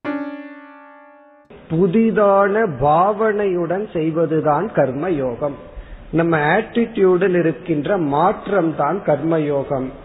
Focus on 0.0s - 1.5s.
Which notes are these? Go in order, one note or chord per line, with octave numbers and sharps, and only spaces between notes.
C#4 D4